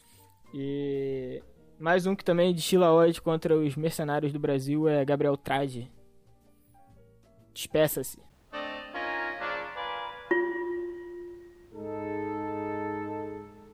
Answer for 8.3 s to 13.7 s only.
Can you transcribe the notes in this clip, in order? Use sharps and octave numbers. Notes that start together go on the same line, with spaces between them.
A3 C4 D4 D5 D#5
C#4 D#4 F4 A#4 G#5 A#5
A#2 C#3 F3 C#4 D4
F4 A#4 B4 D5 F5 G#5
F4
G#2 G#3 D#4 G#4 A4